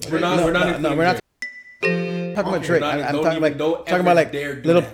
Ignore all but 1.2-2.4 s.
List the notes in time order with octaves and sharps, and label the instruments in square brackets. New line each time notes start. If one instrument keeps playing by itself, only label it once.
[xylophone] B6
[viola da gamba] F3 C5 [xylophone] G4 A4 A#6